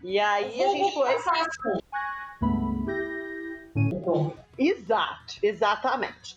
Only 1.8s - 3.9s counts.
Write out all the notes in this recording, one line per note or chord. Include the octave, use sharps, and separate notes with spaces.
G#5 C#6 F#6 G#6 A#6
C#2 G2 A3 B3 B5
E4 G4 G6 A#6
A2 D3 C#4 D#7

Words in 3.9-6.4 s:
Exato, exatamente.